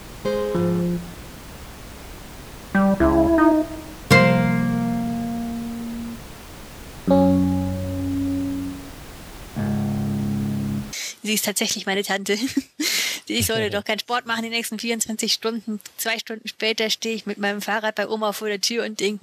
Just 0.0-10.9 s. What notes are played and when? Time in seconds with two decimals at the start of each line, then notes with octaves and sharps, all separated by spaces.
0.25 G#3 C5
0.55 F2 G#2 F3
2.75 G3
3.00 C#2 E4
3.38 D#4
4.11 C3 F3 G3 A#3 C5
7.08 F#2 C#4
9.56 C#2 G#2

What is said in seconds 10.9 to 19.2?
sie ist tatsächlich meine Tante. Ich sollte doch keinen Sport machen die nächsten 24 Stunden. Zwei Stunden später stehe ich mit meinem Fahrrad bei Oma vor der Tür und denke,